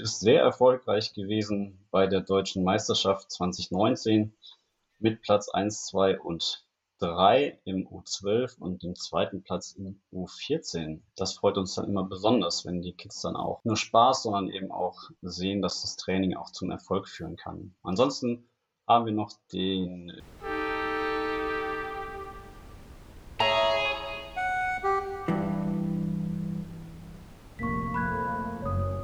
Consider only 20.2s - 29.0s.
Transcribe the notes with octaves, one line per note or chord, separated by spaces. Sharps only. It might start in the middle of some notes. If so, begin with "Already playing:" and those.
D#4 G4 A4
E4 G#4 C#5 A#5
F#5
G4
G2 E3
F1 A#1 A#3 C#6 B6
F2 A3 A#3 B5 F#6 G#6
F#1 F#2 C#5 D#6